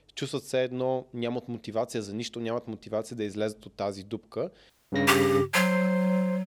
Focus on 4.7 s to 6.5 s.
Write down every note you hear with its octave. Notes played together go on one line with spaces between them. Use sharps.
G2 C#3 A#6
G4
F#3 C5 C7